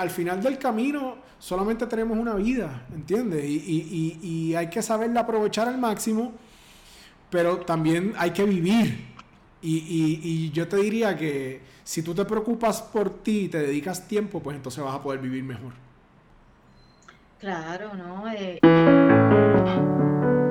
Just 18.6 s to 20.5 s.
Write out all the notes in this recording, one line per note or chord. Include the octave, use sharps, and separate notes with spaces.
E3
C#4
A2
G#3
F#3
D3
D3
B3